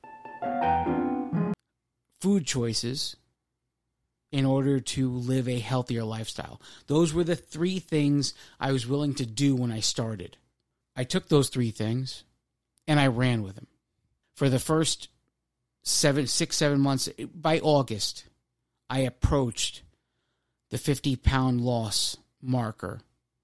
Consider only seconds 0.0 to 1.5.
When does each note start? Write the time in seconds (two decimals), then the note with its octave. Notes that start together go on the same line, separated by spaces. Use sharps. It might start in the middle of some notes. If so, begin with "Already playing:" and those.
0.04 A5
0.25 A5
0.42 B3 C#5 F5
0.61 E2 B4 G5 G#5 A#5
0.86 B3 C4 D4 F4
1.33 E3 F3 G#3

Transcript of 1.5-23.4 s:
food choices in order to live a healthier lifestyle. Those were the three things I was willing to do when I started. I took those three things and I ran with them. For the first seven, six, seven months, by August, I approached the 50 pound loss marker.